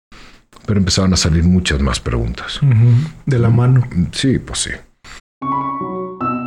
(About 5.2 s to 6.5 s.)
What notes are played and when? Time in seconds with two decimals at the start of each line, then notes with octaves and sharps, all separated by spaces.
5.41 C#3 C#6
5.52 B5
5.61 C#6
5.81 F#3
6.21 B2 E6